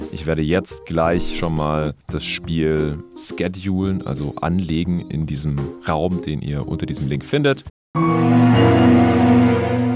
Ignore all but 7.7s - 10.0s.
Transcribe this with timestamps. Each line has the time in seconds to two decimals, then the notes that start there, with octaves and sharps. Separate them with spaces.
7.95 A#2 E3 A#3 B3 C#6
8.53 F#2 E4 F7